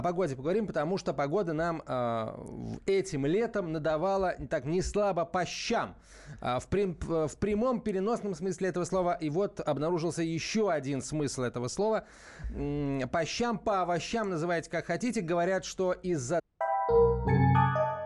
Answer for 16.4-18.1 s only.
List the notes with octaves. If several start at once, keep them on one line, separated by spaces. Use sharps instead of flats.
E5 G5 B5
B1 A#4
F#2 C3 A4 G#5 A6 C#7
A5 D6 D#6 F#6 G#6
D#5